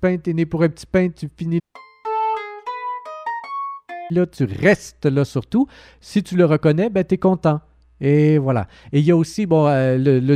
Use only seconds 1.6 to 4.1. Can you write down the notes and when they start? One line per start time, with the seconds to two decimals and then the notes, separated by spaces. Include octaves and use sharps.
1.75 C6
2.05 A4
2.37 G#4
2.66 B4
3.05 D#5
3.26 A#5
3.44 C#6
3.89 F4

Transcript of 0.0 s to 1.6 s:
pain, tu es né pour un petit pain, tu finis